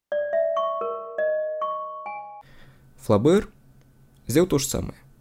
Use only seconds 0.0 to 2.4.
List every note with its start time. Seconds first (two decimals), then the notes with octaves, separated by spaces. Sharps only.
0.12 D5
0.33 E5
0.57 C#6
0.81 A#4
1.18 D#5
1.62 C#6
2.06 G#5